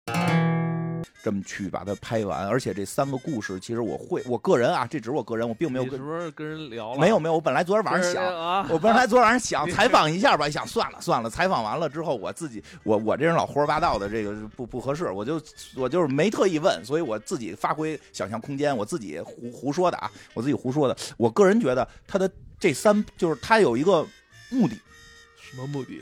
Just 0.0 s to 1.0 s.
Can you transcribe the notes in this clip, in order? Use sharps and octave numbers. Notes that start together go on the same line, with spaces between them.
A#2
F3
B2
E3